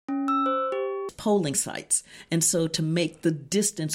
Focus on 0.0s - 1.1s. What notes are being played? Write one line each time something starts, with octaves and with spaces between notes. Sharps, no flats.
C#4
E6
C5
G4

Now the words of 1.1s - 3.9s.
polling sites. And so to make the distance